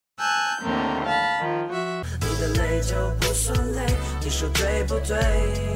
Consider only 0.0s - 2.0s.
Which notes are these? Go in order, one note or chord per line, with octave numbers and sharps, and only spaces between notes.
G#5 A5 E6 F#6 G6
D#2 A2 D3 A#3 C4
F5 A5 B5
D#3 F3
F3 F#4 E5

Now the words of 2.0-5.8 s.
你的累就不算累，你说对不对？